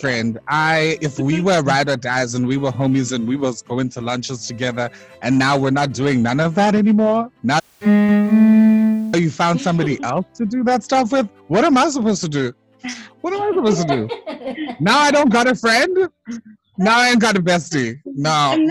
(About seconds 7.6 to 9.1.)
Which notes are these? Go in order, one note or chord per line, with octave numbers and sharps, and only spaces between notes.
G#3
A3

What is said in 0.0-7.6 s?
friend. I if we were ride or dies and we were homies and we was going to lunches together and now we're not doing none of that anymore. Now